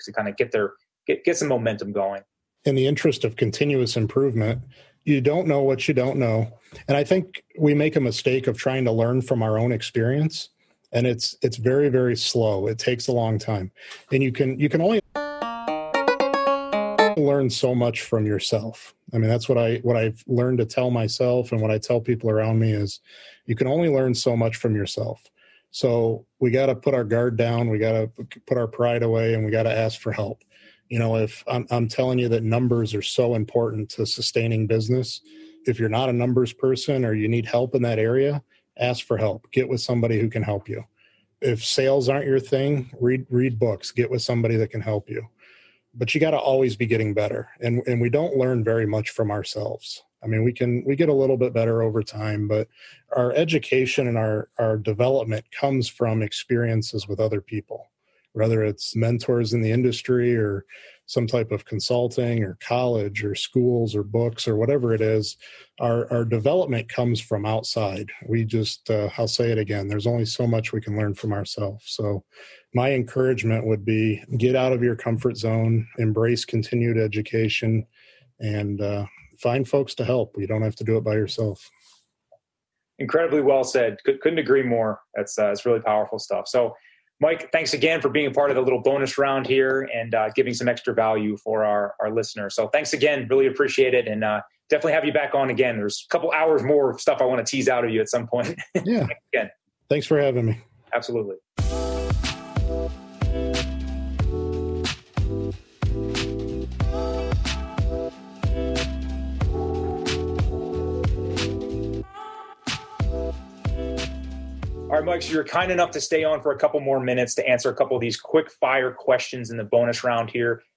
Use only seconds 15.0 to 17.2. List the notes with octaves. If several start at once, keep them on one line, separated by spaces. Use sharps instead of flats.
D4
A#3
D#3
C#4 A#4
B4
C#4 C5
C#5
C#4
G#3
G#3 A4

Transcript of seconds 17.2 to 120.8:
learn so much from yourself i mean that's what i what i've learned to tell myself and what i tell people around me is you can only learn so much from yourself so we got to put our guard down we got to put our pride away and we got to ask for help you know if I'm, I'm telling you that numbers are so important to sustaining business if you're not a numbers person or you need help in that area, ask for help. Get with somebody who can help you. If sales aren't your thing, read read books. Get with somebody that can help you. But you got to always be getting better, and and we don't learn very much from ourselves. I mean, we can we get a little bit better over time, but our education and our our development comes from experiences with other people, whether it's mentors in the industry or some type of consulting or college or schools or books or whatever it is our our development comes from outside. We just uh, i'll say it again there's only so much we can learn from ourselves. So my encouragement would be get out of your comfort zone embrace continued education and uh, find folks to help. You don't have to do it by yourself. Incredibly well said. Couldn't agree more. That's uh, it's really powerful stuff. So Mike, thanks again for being a part of the little bonus round here and uh, giving some extra value for our, our listeners. So thanks again. Really appreciate it. And uh, definitely have you back on again. There's a couple hours more of stuff I want to tease out of you at some point. Yeah. again. Thanks for having me. Absolutely. All right, Mike, so you're kind enough to stay on for a couple more minutes to answer a couple of these quick fire questions in the bonus round here.